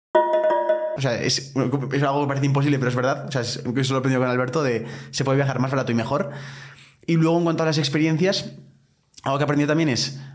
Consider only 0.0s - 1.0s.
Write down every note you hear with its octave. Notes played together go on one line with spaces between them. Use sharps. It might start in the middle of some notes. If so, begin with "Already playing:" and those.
F4 D#5
D#5
D#5
F4 D5
D#5